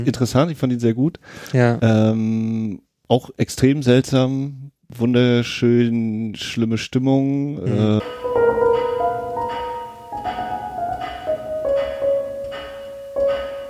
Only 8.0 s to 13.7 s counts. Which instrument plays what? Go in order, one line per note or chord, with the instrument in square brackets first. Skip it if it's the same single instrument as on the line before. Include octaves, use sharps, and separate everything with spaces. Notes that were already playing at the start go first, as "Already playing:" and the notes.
Already playing: [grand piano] B4
B4
A#4
A#4
B4
F5
A#5
G#5
F#5
F#5
G#5
F5
F#5
D#5
C#5
C#5
C#5